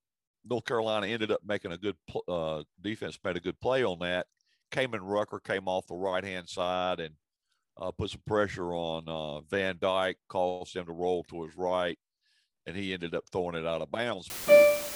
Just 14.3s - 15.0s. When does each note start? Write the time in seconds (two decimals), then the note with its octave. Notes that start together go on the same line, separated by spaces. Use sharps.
14.48 D5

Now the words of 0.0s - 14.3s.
North Carolina ended up making a good uh, defense, made a good play on that. Kaimon Rucker came off the right hand side and uh, put some pressure on uh, Van Dyke, caused him to roll to his right, and he ended up throwing it out of bounds.